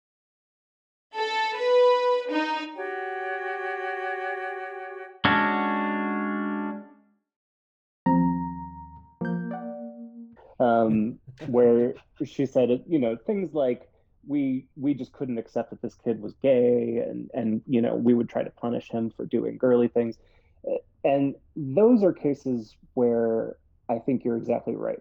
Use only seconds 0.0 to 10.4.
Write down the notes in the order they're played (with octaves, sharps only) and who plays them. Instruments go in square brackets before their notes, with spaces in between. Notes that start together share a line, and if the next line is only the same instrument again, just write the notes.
[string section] A4
B4
D#4
[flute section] F#4 G4 C#5 G5
[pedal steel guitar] G#3 C#4 D4 F#4
[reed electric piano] D#2 A#5 [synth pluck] F3 C4
[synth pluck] F3 G6 [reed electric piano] A#3
[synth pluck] D5 F#5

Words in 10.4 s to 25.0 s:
um, where she said you know things like we we just couldn't accept that this kid was gay and and you know we would try to punish him for doing girly things and those are cases where I think you're exactly right.